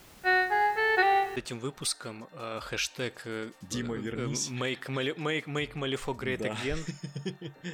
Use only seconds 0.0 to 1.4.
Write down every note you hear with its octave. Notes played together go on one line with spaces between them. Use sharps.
F#4
G#4
A4
F#4
G4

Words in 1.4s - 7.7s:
этим выпуском э, хэштег э, Дима, э. Make, make, make Malifaux Great Да. Again.